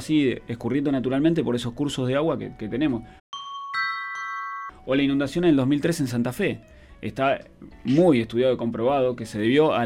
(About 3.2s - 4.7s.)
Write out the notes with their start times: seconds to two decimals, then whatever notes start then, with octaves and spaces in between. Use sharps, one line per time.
3.33 C#6
3.74 E6 G6 B6
4.15 C#6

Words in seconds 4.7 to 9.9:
O la inundación en el 2003 en Santa Fe. Está muy estudiado y comprobado que se debió a